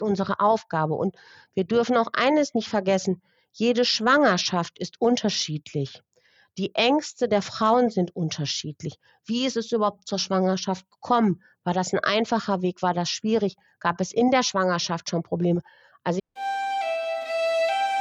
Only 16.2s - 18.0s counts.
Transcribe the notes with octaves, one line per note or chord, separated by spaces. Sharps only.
G5
E5
E5
G5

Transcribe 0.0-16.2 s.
unsere Aufgabe. Und wir dürfen auch eines nicht vergessen, jede Schwangerschaft ist unterschiedlich. Die Ängste der Frauen sind unterschiedlich. Wie ist es überhaupt zur Schwangerschaft gekommen? War das ein einfacher Weg? War das schwierig? Gab es in der Schwangerschaft schon Probleme? Also